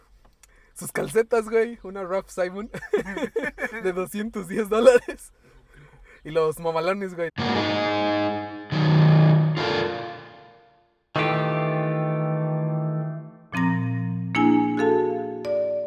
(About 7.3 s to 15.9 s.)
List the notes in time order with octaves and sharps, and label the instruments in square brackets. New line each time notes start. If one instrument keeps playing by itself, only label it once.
[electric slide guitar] G#2 A#3 F#4 A#4
D#4 G#4
D#3 F#3
F4 A4 A#4 F5
[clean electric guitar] D#3 E3 A3 F4 G4
[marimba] A#2 F3 C4 A#5 A#6
A#3 D4 E4 G#4 G#5
F#4 G#4 A4 F5 A5
D5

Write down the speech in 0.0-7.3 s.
Sus calcetas, güey. Una Ralph Simon de 210 dólares. Y los mamalones, güey.